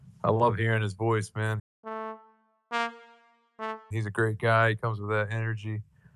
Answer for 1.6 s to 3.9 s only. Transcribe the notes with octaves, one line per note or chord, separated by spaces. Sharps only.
A3
A#3
A3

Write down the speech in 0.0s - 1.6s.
I love hearing his voice, man.